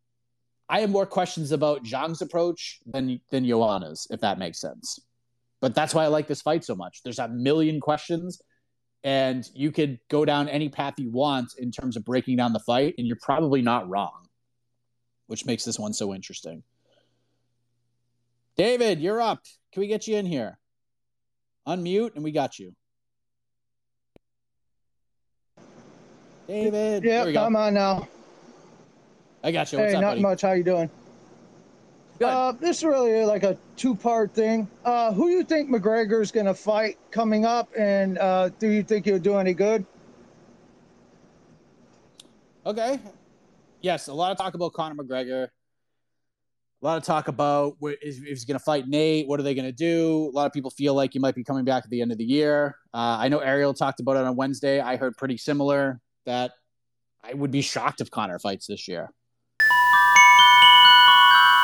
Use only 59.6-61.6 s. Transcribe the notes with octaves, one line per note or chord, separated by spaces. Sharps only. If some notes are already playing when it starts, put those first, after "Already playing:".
Already playing: A6
B5
D6 G6
B5 C#7
F#6 G7
B5 F#7
F#6
C#6
E6 G6